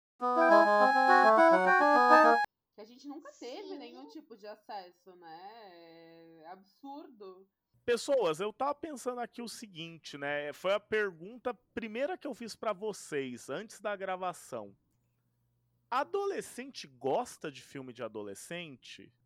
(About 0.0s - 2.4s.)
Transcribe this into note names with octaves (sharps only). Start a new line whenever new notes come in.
B3
E4 G5
G#3 G#5
G#3
C4
C4
F#4
A3
E4 F#5
F#3 F#5
F#4 G5
D4 G#5
B3
D#4 A5
A#3 G#5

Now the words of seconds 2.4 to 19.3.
Que a gente nunca teve Sim. nenhum tipo de acesso, né? É absurdo. Pessoas, eu tava pensando aqui o seguinte, né? Foi a pergunta primeira que eu fiz pra vocês antes da gravação. Adolescente gosta de filme de adolescente?